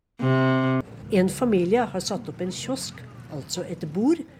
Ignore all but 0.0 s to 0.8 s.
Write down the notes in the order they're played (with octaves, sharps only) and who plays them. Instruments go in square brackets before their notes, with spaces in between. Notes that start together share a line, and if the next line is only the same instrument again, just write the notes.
[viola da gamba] C3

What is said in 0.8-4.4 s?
En familie har satt opp en kiosk, altså et bord,